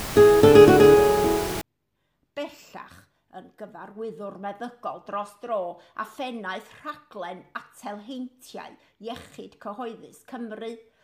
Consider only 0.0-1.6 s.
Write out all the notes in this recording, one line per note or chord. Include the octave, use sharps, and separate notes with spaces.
E3 G#4
D3 A4
G#4
E4 F#4
G#4
F#3
E4